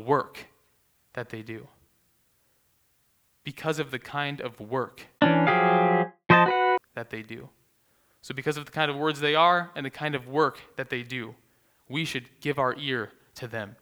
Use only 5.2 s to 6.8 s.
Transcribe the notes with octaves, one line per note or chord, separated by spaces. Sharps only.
E3 C#4 D4
F3 F#3 G4 G#4 F5
F3 C5 D#5 E5 A5
F#4 B4 F#5